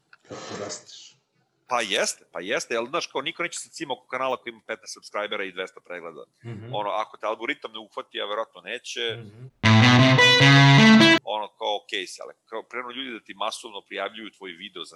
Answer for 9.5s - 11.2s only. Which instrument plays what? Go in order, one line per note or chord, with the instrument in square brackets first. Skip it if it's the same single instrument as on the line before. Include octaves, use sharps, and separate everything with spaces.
[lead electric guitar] A2
B2
C3
B4
C#3
A3
E4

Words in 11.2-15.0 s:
ono kao okej si, ali kao preno ljudi da ti masovno prijavljuju tvoj video za